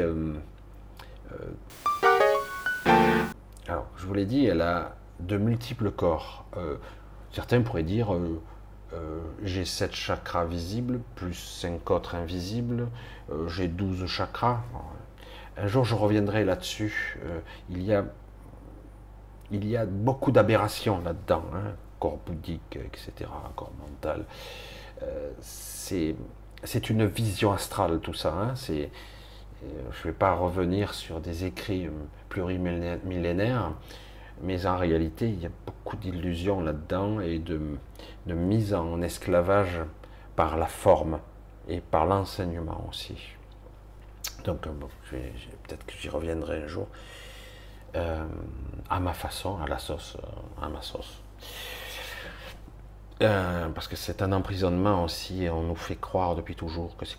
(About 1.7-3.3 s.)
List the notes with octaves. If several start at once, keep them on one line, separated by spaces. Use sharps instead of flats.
D6
G4 A#4 F#5 D6 F#6
G#4 C#5 D#5
C#6
F#6
D2 F3 A3 A#3 G5 A5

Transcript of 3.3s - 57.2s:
alors, je vous l'ai dit, elle a de multiples corps. certains pourraient dire. j'ai sept chakras visibles, plus cinq autres invisibles, j'ai 12 chakras. Un jour, je reviendrai là-dessus. Il, y a, il y a beaucoup d'aberrations là-dedans, hein. corps bouddhique, etc., corps mental. Euh, c'est une vision astrale, tout ça. Hein. Euh, je ne vais pas revenir sur des écrits plurimillénaires, mais en réalité, il y a beaucoup d'illusions là-dedans et de, de mise en esclavage par la forme et par l'enseignement aussi. Donc, peut-être que j'y reviendrai un jour. Euh, à ma façon, à la sauce, euh, à ma sauce. Euh, parce que c'est un emprisonnement aussi, on nous fait croire depuis toujours que c'est